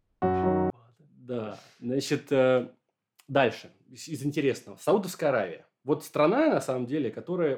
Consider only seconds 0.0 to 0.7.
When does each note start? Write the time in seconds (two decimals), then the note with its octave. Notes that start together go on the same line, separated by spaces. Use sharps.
0.22 F#2 F#4
0.43 D#3 F#3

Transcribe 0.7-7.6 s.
Да. Значит, э, дальше. Из, интересного. Саудовская Аравия. Вот страна, на самом деле, которая...